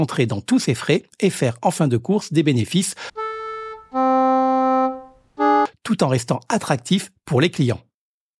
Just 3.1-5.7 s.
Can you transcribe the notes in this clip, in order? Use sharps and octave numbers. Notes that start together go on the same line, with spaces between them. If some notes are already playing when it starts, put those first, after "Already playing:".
A4
C4
D4 G#4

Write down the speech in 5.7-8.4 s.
tout en restant attractif pour les clients.